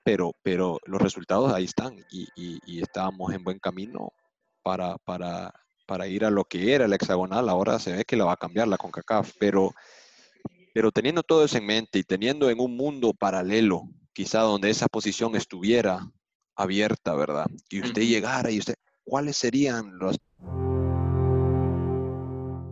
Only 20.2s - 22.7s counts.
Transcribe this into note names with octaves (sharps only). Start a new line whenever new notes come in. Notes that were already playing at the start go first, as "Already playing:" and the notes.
F2 C3